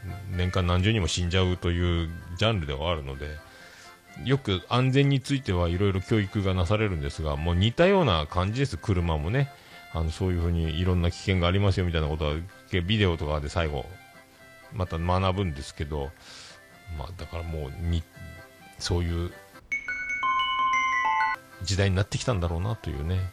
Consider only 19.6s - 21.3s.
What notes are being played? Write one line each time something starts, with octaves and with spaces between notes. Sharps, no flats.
C#7
F#6
C#7
C6
F#7
C6
C7
B6
A5
F#6